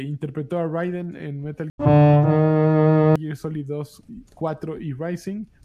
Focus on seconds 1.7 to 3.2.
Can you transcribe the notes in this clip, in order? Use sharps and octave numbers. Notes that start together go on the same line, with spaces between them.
D3
D#3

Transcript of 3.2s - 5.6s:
Gear Solid 2, 4 y Rising,